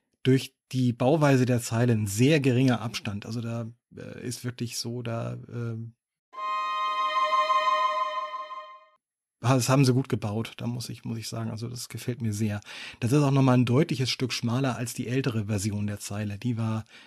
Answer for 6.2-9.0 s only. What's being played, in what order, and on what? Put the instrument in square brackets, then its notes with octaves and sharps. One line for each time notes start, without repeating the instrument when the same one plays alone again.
[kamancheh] D#5 C6